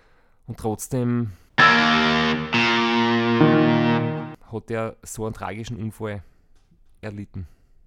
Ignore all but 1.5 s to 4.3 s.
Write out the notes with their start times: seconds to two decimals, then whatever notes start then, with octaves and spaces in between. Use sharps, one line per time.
1.59 D#2 A#3 E6 G#6 A6
2.54 A#2
3.40 D#3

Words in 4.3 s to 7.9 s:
hat er so einen tragischen Unfall erlitten